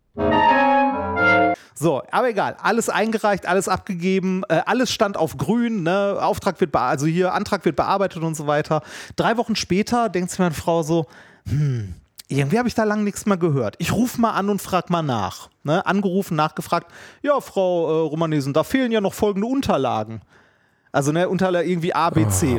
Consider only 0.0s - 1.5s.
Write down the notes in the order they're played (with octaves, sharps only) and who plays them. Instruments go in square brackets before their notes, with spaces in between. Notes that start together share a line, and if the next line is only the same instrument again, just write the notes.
[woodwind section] E2 G#2 C#3 A3 D#4
D#5 A5 A#5
C4 C#4 C#5 G#5
F2 G3
G#2 F#3 A4 F5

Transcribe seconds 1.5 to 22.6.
So, aber egal, alles eingereicht, alles abgegeben, äh, alles stand auf grün, ne? Auftrag wird, also hier Antrag wird bearbeitet und so weiter. Drei Wochen später denkt sich meine Frau so, hm, irgendwie habe ich da lange nichts mehr gehört. Ich rufe mal an und frage mal nach. Ne? Angerufen, nachgefragt, ja, Frau äh, Romanesen, da fehlen ja noch folgende Unterlagen. Also ne, Unterlagen irgendwie A, B, C.